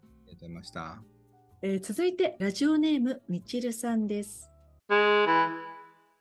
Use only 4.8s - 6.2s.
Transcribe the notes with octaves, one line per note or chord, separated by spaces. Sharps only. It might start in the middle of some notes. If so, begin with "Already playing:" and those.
G#3
E3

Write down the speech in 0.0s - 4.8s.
りがとうございました。えー、続いて、ラジオネーム、みちるさんです。